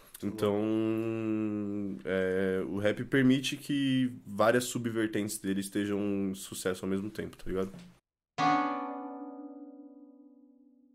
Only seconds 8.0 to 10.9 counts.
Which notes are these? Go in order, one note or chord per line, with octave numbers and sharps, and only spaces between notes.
B3 C#4 D4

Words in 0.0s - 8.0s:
Então, é, o rap permite que várias subvertentes dele estejam um sucesso ao mesmo tempo, tá ligado?